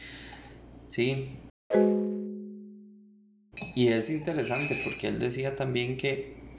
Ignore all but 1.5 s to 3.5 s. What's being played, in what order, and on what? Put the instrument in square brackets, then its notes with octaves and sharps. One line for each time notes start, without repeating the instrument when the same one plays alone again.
[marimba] G#3 F#4 G#4 B4 C5 D#5